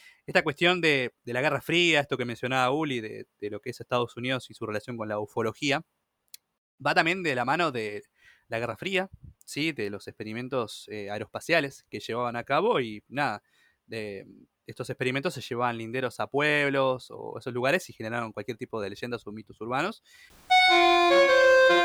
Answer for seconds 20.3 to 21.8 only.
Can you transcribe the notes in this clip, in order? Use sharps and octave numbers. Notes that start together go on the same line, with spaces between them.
F#5
F4
C#5
C5
F4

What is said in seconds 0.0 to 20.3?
esta cuestión de, de la Guerra Fría, esto que mencionaba Uli, de, de, lo que es Estados Unidos y su relación con la ufología, va también de la mano de la Guerra Fría, ¿sí? de los experimentos eh, aeroespaciales que llevaban a cabo y nada, de estos experimentos se llevaban linderos a pueblos o esos lugares y generaron cualquier tipo de leyendas o mitos urbanos,